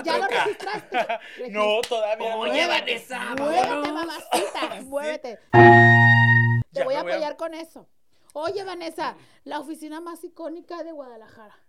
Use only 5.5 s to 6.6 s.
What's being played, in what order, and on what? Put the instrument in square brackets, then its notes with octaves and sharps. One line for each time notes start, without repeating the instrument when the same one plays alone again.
[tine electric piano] A#2 [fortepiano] F4 G#5 [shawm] A#5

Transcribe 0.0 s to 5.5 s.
¿Ya lo 4K. registraste? No, todavía no. Oye, Vanessa, Muévete, mamacita, muévete.